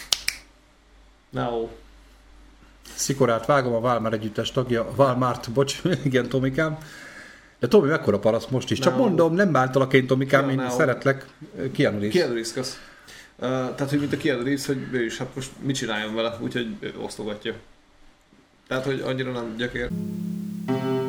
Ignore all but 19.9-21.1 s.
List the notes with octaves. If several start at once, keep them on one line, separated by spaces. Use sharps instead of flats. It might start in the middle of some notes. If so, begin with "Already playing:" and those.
Already playing: G#2 F3 G#3
C3